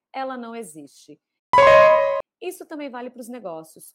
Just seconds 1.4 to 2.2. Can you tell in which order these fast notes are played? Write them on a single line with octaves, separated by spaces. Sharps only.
B5 C#5 C6 D#5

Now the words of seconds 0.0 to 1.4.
ela não existe.